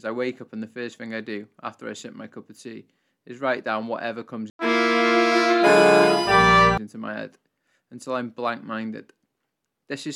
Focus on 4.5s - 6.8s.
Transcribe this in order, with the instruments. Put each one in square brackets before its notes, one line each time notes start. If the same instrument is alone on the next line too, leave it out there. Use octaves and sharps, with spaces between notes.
[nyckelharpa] A#3 [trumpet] E4 [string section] F4
[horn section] D3 F#3 G#3 [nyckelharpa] B5
[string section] A#1 A#3 B6 [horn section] G3 G4 [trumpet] D5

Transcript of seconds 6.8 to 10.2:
into my head, until I'm blank minded. This is